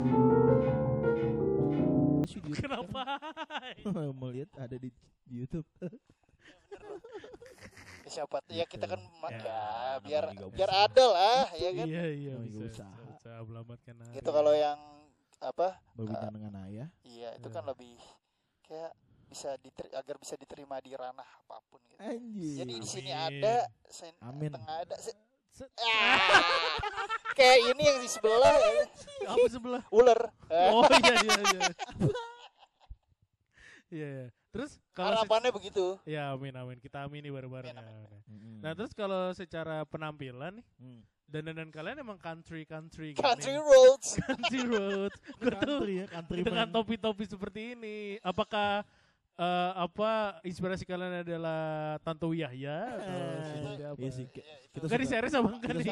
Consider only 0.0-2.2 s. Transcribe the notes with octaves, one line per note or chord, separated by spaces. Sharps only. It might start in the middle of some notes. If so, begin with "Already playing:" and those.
Already playing: E2 C3
E2 A4
E2 A#4
D2 C5
D2
D2
E3 A#4
D2 A#4
E3 G4
D3
F2
D3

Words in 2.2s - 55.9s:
sih di YouTube kenapa kan. mau lihat ada di, di YouTube ya siapa ya kita kan ma- Ya, ya, biar biar usaha. ada lah ya kan iya iya Oh, bisa iya, usaha. bisa, bisa melamatkan hari. gitu kalau yang apa berbincang dengan ayah iya itu kan lebih kayak bisa diter- agar bisa diterima di ranah apa pun gitu. Anjing. Jadi di sini ada sen Amin. tengah ada se- Se- Ah, kayak ini yang di sebelah. Ya. apa sebelah? Ular. Oh iya iya iya. Iya iya. terus kalau harapannya begitu. Ya amin amin. Kita amini bareng-bareng. Amin, ya, amin. Mm-mm. nah terus kalau secara penampilan nih Hmm. dandanan kalian emang country country gini. country roads. Country road gue tuh country ya country dengan topi-topi seperti ini apakah eh, apa inspirasi kalian adalah Tanto Yahya atau seperti apa? Iya sih, Iya, itu. kita suka, series apa enggak kita